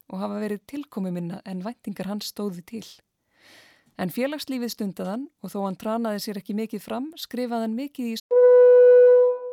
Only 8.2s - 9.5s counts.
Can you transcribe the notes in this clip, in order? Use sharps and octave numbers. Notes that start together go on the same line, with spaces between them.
B4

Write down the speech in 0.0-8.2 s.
og hafa verið tilkomi minna en væntingar hans stóði til. En félagslífið stundaðan og þó hann tranaði sér ekki mikið fram, skrifaði hann mikið í